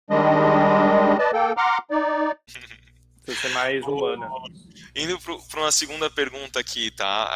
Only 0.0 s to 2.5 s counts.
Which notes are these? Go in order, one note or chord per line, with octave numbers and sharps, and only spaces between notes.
D#3 G3 G#3 D4 D#5
B4 D5 D#5 A5
A#3 A4 G5
F#5 A#5 C6 D6 F6
D#4 D5